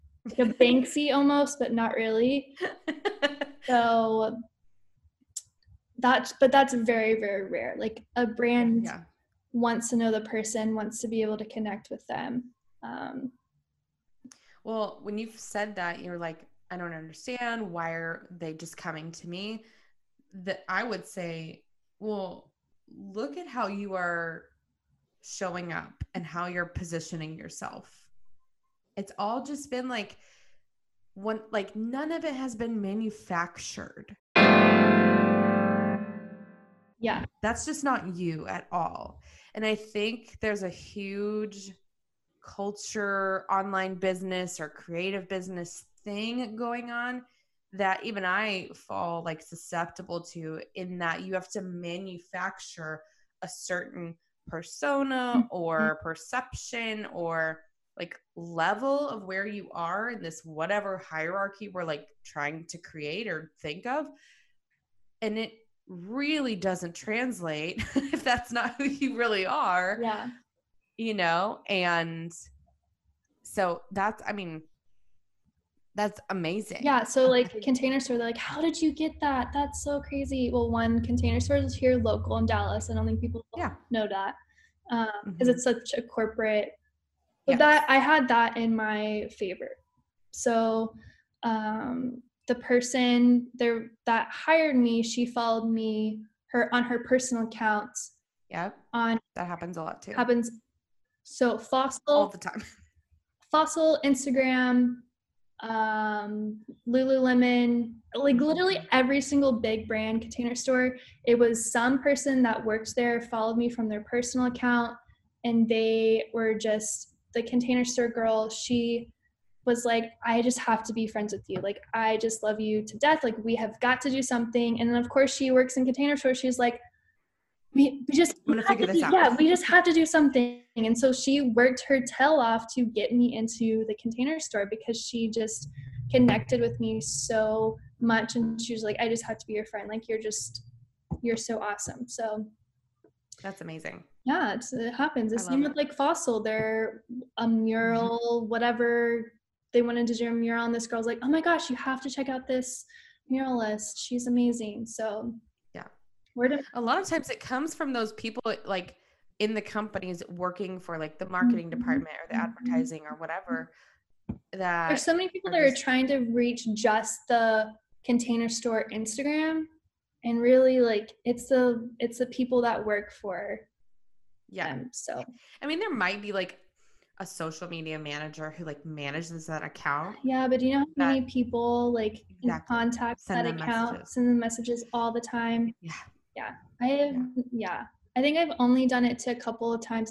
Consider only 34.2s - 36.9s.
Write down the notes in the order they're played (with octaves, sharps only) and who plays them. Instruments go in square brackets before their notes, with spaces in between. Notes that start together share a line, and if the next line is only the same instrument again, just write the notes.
[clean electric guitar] G#2 F3 G3 A3 B3 F4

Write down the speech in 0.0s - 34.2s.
like a Banksy almost, but not really. so that's but that's very very rare. Like a brand yeah. wants to know the person, wants to be able to connect with them. Um, well, when you've said that, you're like, I don't understand. Why are they just coming to me? That I would say, well, look at how you are showing up and how you're positioning yourself it's all just been like one like none of it has been manufactured.